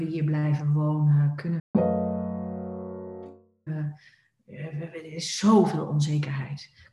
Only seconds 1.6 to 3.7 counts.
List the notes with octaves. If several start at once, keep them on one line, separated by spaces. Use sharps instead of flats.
F#2 A3 B4 D#5 F5